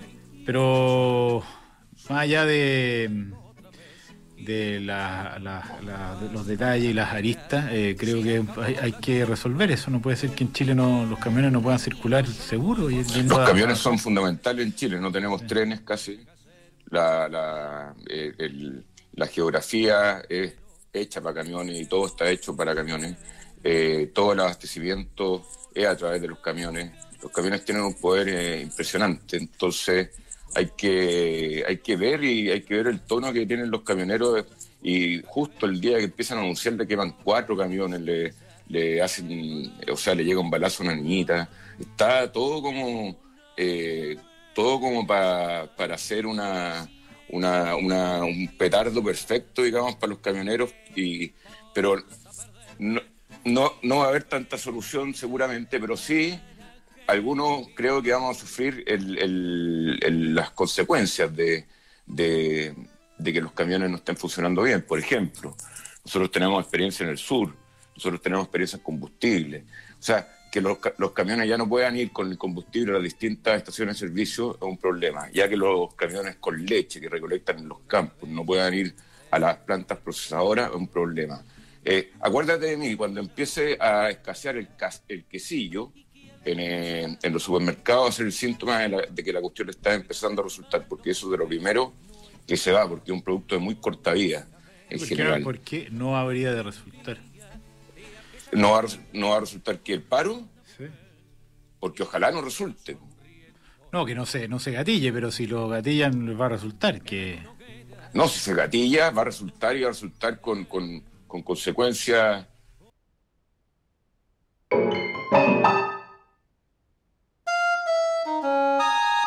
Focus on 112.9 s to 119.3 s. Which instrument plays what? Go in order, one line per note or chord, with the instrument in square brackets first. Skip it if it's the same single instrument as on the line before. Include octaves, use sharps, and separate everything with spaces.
[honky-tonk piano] A#2 F#3 A3 G#4 B4 C#7
C7 F#7
C6
G3 C#4 D5 D#5 A5 D#7
B2 F3 G3 A3
G4 A5 D#6
[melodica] F5
E5
D#4
C#4
G#5 A#5 D#6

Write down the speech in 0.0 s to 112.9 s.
pero más allá de de, los detalles y las aristas, eh, creo que hay, que resolver eso. No puede ser que en Chile no, los camiones no puedan circular seguro. Y los camiones son fundamentales en Chile, no tenemos trenes casi. La, la, eh, la geografía es hecha para camiones y todo está hecho para camiones. Eh, todo el abastecimiento es a través de los camiones. Los camiones tienen un poder impresionante, entonces hay que, hay que ver y hay que ver el tono que tienen los camioneros. Y justo el día que empiezan a anunciar de que van cuatro camiones, le, le hacen, o sea, le llega un balazo a una niñita, está todo como, eh, todo como para hacer una, una, una, un petardo perfecto, digamos, para los camioneros, y, pero no, no, no va a haber tanta solución seguramente, pero sí algunos creo que vamos a sufrir las consecuencias de, que los camiones no estén funcionando bien. Por ejemplo, nosotros tenemos experiencia en el sur, nosotros tenemos experiencia en combustible. O sea, que los, camiones ya no puedan ir con el combustible a las distintas estaciones de servicio es un problema, ya que los camiones con leche que recolectan en los campos no puedan ir a las plantas procesadoras es un problema. Eh, acuérdate de mí, cuando empiece a escasear el, el quesillo, eh, en, los supermercados es el síntoma de, que la cuestión está empezando a resultar, porque eso es de lo primero que se va, porque es un producto de muy corta vida en ¿Por general. ¿Por qué no habría de resultar? ¿No va, no va a resultar que el paro? Sí. Porque ojalá no resulte. No, que no se, no se gatille, pero si lo gatillan les va a resultar que... No, si se gatilla va a resultar y va a resultar con, con, con consecuencias